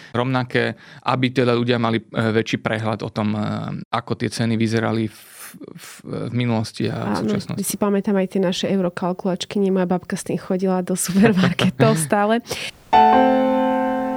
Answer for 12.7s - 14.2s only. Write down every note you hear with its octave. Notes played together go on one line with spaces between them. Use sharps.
A3 F#5 A5
C4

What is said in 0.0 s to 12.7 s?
rovnaké, aby teda ľudia mali e, väčší prehľad o tom, e, ako tie ceny vyzerali v v, v minulosti a v súčasnosti. si pamätám aj tie naše eurokalkulačky, nie moja babka s tým chodila do supermarketov stále.